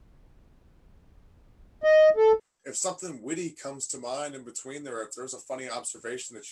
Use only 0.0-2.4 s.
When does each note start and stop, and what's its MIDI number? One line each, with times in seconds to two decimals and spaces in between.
1.84 2.10 75
2.16 2.32 69